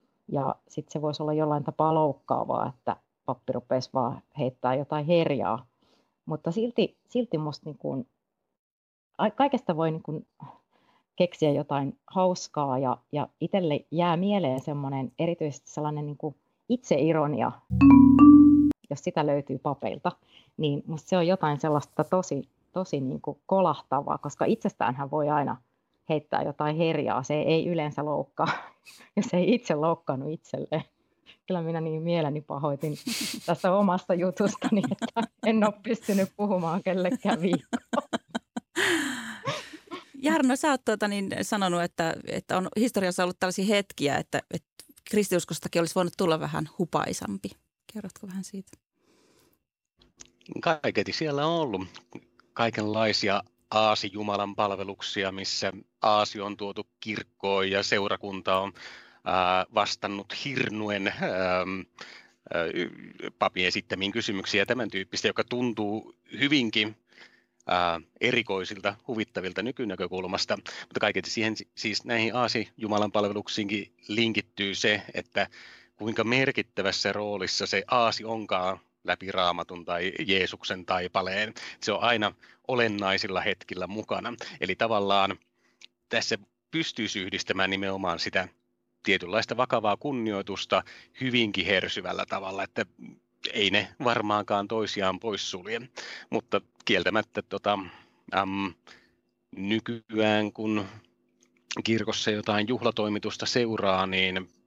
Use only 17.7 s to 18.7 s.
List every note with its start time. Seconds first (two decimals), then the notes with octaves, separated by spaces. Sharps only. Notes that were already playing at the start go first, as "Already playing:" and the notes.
Already playing: E2 B2 F#3
17.81 C#4
17.90 B3
18.19 D4